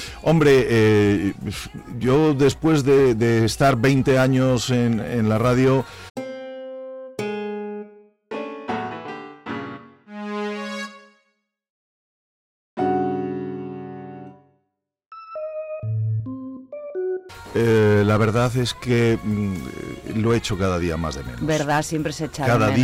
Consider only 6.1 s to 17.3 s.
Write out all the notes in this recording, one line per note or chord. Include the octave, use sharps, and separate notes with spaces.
C4
G#3
A3 C#4 D4
E2 A2 F#3 F#4 A4
E3
D3 G4
G2 A#2 C#3
G#3
C#5
G2 C#3 F#4 F#5
E6
D#5
A2
C4
D5
F#4